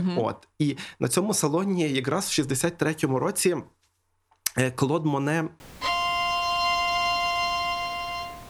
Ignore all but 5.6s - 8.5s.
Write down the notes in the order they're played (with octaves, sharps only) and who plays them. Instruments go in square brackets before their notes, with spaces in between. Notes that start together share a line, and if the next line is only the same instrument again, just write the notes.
[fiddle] F5 C6